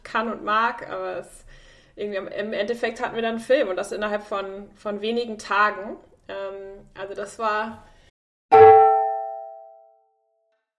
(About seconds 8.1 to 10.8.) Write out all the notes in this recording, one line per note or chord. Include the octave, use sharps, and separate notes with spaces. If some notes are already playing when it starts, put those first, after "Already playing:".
A4 E5 G5 A5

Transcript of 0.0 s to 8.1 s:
kann und mag, aber es, irgendwie im Endeffekt hatten wir dann einen Film und das innerhalb von, von wenigen Tagen. Ähm, also das war